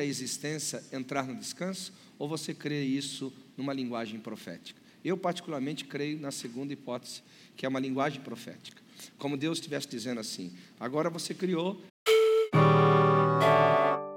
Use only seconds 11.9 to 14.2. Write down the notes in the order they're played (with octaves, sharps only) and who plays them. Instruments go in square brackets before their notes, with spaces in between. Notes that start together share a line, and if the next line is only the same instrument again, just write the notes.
[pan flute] A4
[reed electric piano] A#2 D#3 [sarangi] G3 [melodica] B3 C#4 F#4 [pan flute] G#4
[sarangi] D3 [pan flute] E5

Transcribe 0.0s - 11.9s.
à existência entrar no descanso? Ou você crê isso numa linguagem profética? Eu, particularmente, creio na segunda hipótese, que é uma linguagem profética. Como Deus estivesse dizendo assim: agora você criou,